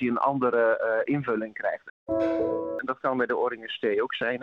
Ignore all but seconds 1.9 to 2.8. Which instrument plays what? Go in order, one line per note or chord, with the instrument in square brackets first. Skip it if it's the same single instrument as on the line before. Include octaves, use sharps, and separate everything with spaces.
[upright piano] E4 [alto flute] C#5
[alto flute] B4
[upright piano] B4 [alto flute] C#5